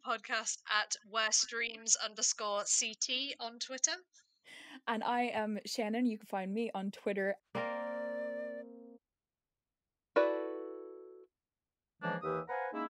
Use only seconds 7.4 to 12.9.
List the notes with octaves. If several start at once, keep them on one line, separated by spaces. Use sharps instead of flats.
A#3 C4 A#4 D5
E4 F#4 A4 B4 D5
C#3 E3 F3 G#3 A#3 D4
D#2 E3 G4 B4 E5 D#6
B4 C5 F5 F#5 G#5 A#5
G#3 A#3 C#4 D#4 E4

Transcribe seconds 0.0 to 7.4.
podcast at where streams underscore CT on Twitter. and I am Shannon. You can find me on Twitter